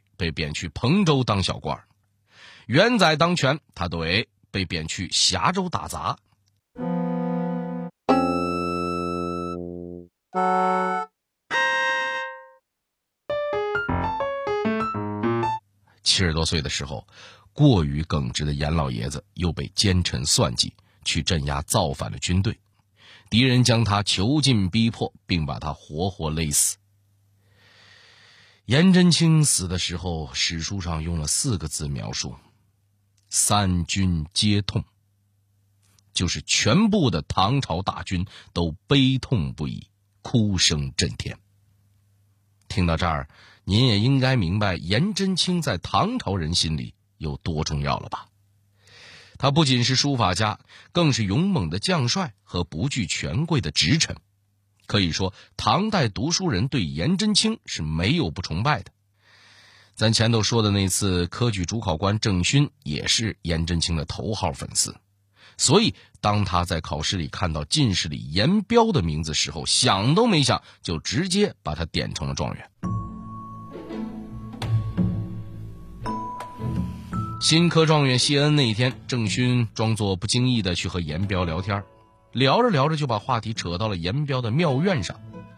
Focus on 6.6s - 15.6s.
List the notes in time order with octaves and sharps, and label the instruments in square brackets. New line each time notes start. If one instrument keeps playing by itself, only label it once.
[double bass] F3 B3
[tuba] F2 [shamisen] C4 C#4 [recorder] E6
[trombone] F#3 [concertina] A4 [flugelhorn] F#5
[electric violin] C5 A#5
[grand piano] D5
G#4
F6
F1
A5
C#5
G#4
A3
E6
G#2
A#2
A5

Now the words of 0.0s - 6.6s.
被贬去彭州当小官；元载当权，他怼，被贬去峡州打杂。